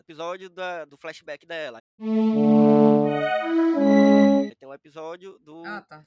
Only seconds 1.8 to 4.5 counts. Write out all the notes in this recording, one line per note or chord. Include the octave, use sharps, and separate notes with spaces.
A3
D3 A3
D#5 F#5
E4
G#3 C#4 B6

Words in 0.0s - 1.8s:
Episódio da, do flashback dela.